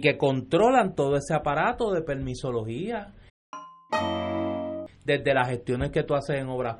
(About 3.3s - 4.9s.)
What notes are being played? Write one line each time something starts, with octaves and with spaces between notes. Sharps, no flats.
C6
F#2 A#3 E4 D#5 A5 D#6